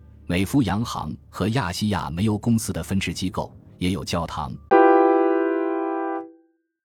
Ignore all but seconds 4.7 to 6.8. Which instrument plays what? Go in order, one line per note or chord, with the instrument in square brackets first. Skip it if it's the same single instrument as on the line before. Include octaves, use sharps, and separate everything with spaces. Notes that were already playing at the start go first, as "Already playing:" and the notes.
[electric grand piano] E4 F4 G4 B4 G5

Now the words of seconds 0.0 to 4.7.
美孚洋行和亚细亚煤油公司的分支机构，也有教堂、